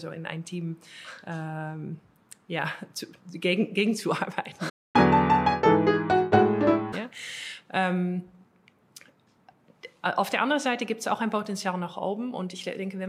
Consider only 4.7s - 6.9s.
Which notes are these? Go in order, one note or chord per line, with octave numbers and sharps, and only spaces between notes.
E2 D3 F#3 G#5
A5
A5
G#5
G#2 E3 G#3 A4
G#4
F#4
A2 G#3 F#4
D4
E4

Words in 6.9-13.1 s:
Ja? Ähm, auf der anderen Seite gibt es auch ein Potenzial nach oben und ich denke, wenn